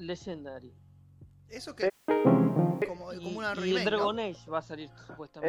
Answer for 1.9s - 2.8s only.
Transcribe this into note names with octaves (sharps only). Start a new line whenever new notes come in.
D#4 G#4 A#4
C3 E3 F3 G#3 C4 C#4
D#3 F3